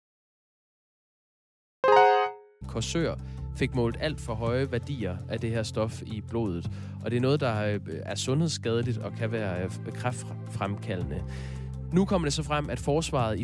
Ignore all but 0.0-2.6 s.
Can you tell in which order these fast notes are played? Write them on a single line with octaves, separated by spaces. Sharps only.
C5 G#4 A#5 F#5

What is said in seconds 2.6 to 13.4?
Korsør fik målt alt for høje værdier af det her stof i blodet. Og det er noget, der øh, er sundhedsskadeligt og kan være øh, kræftfremkaldende. Nu kommer det så frem, at forsvaret i